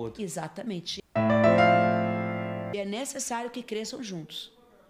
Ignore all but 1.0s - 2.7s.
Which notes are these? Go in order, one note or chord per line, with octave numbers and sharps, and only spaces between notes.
A2 E5
D5
F3 C4 E5
F5
A2